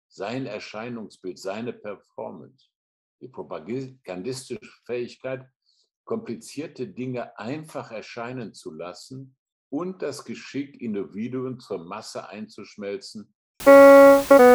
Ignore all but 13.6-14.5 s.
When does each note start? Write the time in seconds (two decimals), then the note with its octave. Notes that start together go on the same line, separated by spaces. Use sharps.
13.67 C#4
14.30 C#4
14.39 B3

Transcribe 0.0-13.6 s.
Sein Erscheinungsbild, seine Performance, die propagandistische Fähigkeit, komplizierte Dinge einfach erscheinen zu lassen und das Geschick, Individuen zur Masse einzuschmelzen,